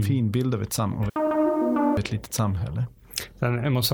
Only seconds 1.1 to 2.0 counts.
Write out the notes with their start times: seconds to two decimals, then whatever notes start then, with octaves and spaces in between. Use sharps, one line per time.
1.16 D#4
1.31 D#4
1.46 F4
1.61 B3
1.76 D4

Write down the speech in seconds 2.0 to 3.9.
ett litet samhälle. Sen, jag måste